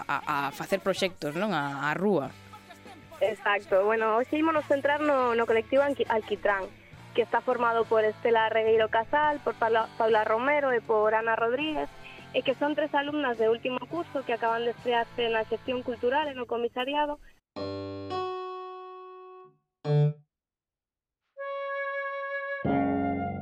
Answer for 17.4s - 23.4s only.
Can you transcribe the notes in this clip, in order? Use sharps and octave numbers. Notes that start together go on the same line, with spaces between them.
G2
F#4
D3
C#5
F#1 C#2 C#3 F5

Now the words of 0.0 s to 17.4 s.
a, a facer proxectos, non? A, a rúa. Exacto, bueno, hoxe ímonos centrar no, no colectivo Alquitrán, que está formado por Estela Regueiro Casal, por Paula, Paula Romero e por Ana Rodríguez, e que son tres alumnas de último curso que acaban de estrearse na xestión cultural e no comisariado